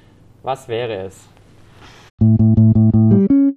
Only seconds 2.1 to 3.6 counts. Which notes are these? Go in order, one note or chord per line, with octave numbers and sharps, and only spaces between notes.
A2
A2
A2
A2
A2
G3
C#4